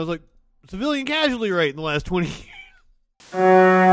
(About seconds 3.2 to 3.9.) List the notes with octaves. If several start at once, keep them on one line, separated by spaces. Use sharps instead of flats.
F#3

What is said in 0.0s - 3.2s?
I was like, civilian casualty rate in the last 20 years.